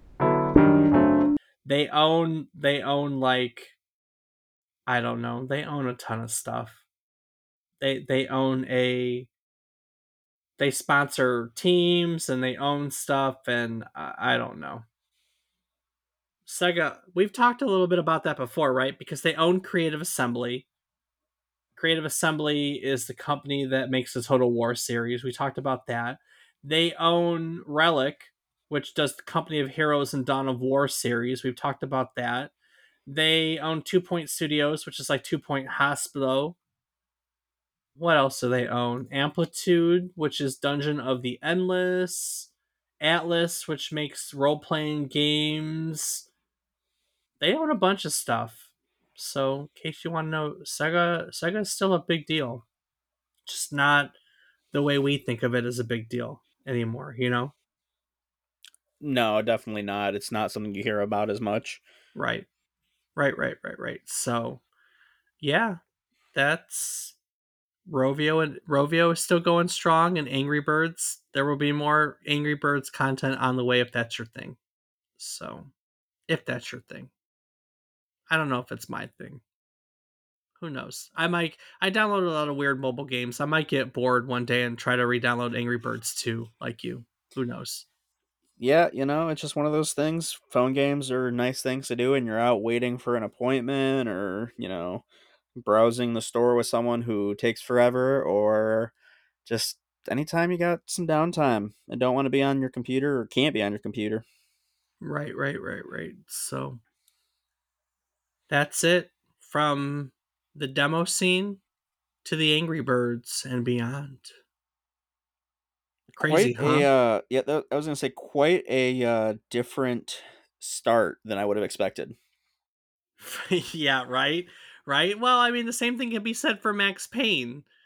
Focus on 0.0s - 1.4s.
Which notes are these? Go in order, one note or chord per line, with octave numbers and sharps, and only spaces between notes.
D3 F#3 B3 E4 A4
F#2 D#3 G3 D4
F#2 C#3 F#3 A3 C4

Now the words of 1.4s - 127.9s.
they own they own like I don't know. They own a ton of stuff. They they own a they sponsor teams and they own stuff and I, I don't know. Sega, we've talked a little bit about that before, right? Because they own Creative Assembly. Creative Assembly is the company that makes the Total War series. We talked about that. They own Relic, which does the Company of Heroes and Dawn of War series. We've talked about that. They own Two Point Studios, which is like Two Point Hospital. What else do they own? Amplitude, which is Dungeon of the Endless. Atlus, which makes role playing games. They own a bunch of stuff. So, in case you want to know, Sega Sega is still a big deal. Just not the way we think of it as a big deal anymore, you know? No, definitely not. It's not something you hear about as much. Right. Right, right, right, right. So, yeah, that's Rovio and Rovio is still going strong and Angry Birds. There will be more Angry Birds content on the way if that's your thing. So, if that's your thing. I don't know if it's my thing. Who knows? I might I download a lot of weird mobile games. I might get bored one day and try to re-download Angry Birds 2 like you. Who knows? Yeah, you know, it's just one of those things. Phone games are nice things to do and you're out waiting for an appointment or, you know, browsing the store with someone who takes forever or just anytime you got some downtime and don't want to be on your computer or can't be on your computer. Right, right, right, right. So that's it from the demo scene to the Angry Birds and beyond. Crazy, quite huh? a uh, yeah. That, I was gonna say quite a uh, different start than I would have expected. yeah, right, right. Well, I mean, the same thing can be said for Max Payne.